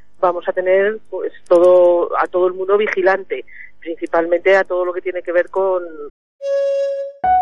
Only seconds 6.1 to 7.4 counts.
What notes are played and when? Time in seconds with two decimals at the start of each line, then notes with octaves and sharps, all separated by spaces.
6.41 C#5
7.24 F#5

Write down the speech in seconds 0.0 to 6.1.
vamos a tener pues todo a todo el mundo vigilante principalmente a todo lo que tiene que ver con